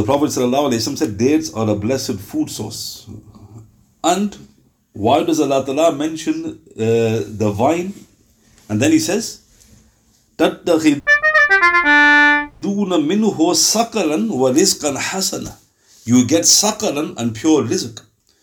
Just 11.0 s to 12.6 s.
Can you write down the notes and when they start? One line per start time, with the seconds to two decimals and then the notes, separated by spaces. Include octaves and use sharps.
11.08 D5
11.24 D#5
11.34 D#5
11.38 D5
11.50 G4
11.62 F4
11.73 F4
11.85 D4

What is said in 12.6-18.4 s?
مِنْهُ سَقَلًا وَرِزْقًا حَسَنًا You get sakalan and pure rizq.